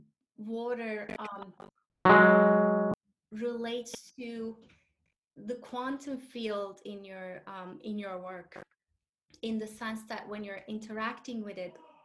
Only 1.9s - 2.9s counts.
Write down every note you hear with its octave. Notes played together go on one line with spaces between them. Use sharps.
F#3 G#3